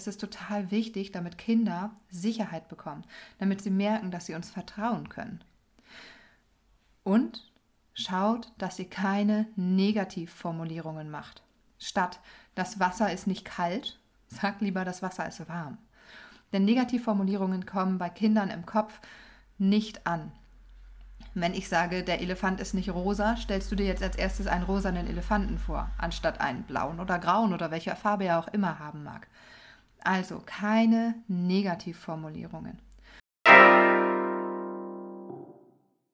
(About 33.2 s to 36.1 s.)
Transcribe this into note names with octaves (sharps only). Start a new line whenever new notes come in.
G3 C4 D#4 F4 A#4 E5